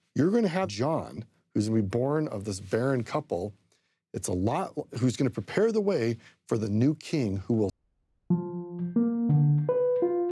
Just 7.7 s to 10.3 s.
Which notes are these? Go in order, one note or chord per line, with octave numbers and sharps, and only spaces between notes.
F3
A#3
D3
B4
F4